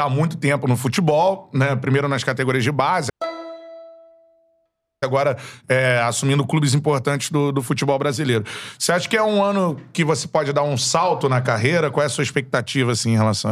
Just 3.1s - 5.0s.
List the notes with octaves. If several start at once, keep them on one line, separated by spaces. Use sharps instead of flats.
E4 E5